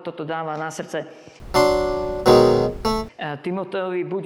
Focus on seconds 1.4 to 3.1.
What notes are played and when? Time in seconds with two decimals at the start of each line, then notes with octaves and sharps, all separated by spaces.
1.54 F#3 D4 C6
2.26 B2 D#3 F#3 G#3 D#4
2.85 A3